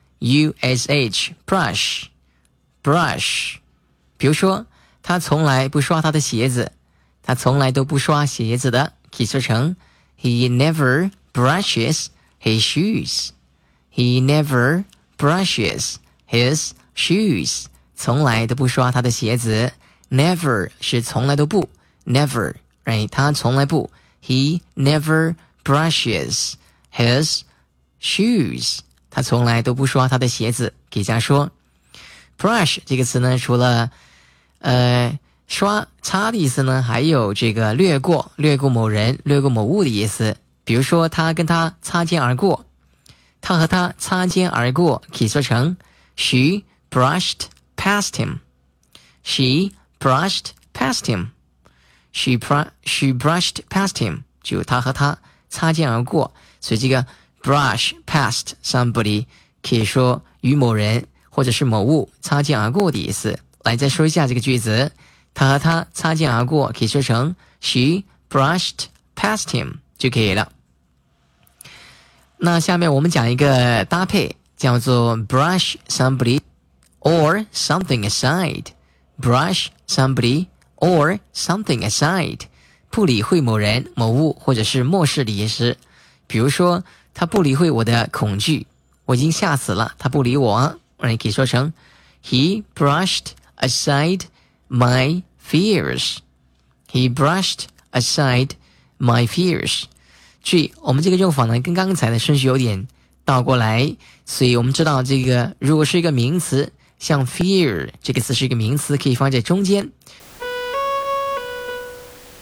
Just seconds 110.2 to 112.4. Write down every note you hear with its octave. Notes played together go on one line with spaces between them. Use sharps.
B4
C#5
C#5
B4